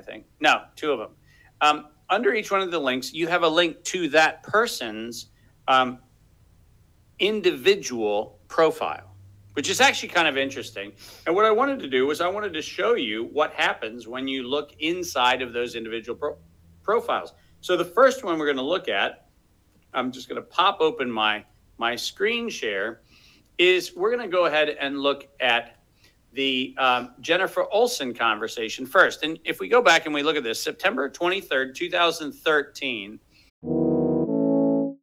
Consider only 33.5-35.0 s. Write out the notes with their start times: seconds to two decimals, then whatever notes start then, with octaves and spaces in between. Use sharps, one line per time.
33.63 E2 D#3 F#3 B3 E4
34.25 E3 A3 C#4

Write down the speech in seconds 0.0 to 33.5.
think. No, two of them. Um, under each one of the links, you have a link to that person's um, individual profile, which is actually kind of interesting. And what I wanted to do was I wanted to show you what happens when you look inside of those individual pro- profiles. So the first one we're going to look at, I'm just going to pop open my my screen share, is we're going to go ahead and look at the um, Jennifer Olson conversation first. And if we go back and we look at this, September 23rd, 2013,